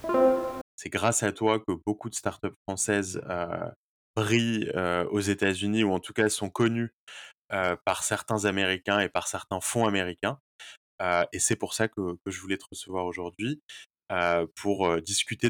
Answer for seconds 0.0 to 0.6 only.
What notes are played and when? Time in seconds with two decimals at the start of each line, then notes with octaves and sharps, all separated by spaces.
0.04 E4
0.09 F4
0.14 C4